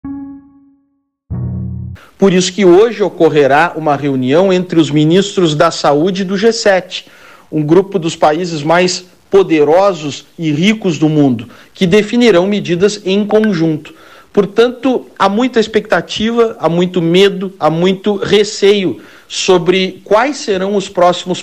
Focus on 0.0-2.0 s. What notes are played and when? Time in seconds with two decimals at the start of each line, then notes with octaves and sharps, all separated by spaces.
0.05 C#4
1.31 F2 B2 E3 F#3